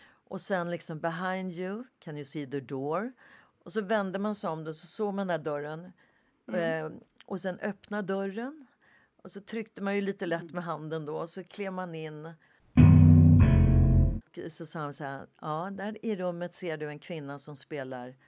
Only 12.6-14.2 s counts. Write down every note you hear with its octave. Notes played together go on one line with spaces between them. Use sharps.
F#2 A#2 D#3 B3
F1 E2 C3 A3